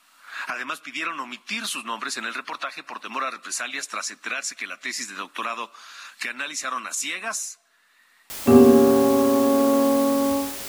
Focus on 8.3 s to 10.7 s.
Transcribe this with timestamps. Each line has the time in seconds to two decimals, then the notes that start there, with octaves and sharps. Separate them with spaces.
8.47 E2 A#2 C#4 G4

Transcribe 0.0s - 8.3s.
Además, pidieron omitir sus nombres en el reportaje por temor a represalias tras enterarse que la tesis de doctorado que analizaron a ciegas